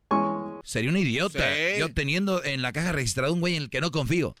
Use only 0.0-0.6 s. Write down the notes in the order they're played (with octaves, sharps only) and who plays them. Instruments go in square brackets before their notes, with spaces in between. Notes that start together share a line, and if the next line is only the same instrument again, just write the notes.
[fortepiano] E3 G#3 C#4 G#5 C#6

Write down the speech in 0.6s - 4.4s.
Sería un idiota. Sí. Yo teniendo en la caja registrado un güey en el que no confío.